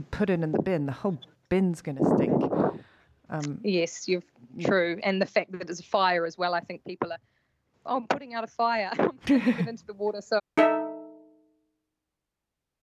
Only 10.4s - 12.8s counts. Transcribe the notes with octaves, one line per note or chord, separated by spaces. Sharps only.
D#4 A4 E5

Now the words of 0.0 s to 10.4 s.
put it in the bin, the whole bin's going to stink. Um, yes, you're true. And the fact that it's a fire as well, I think people are, oh, I'm putting out a fire. I'm putting it into the water. So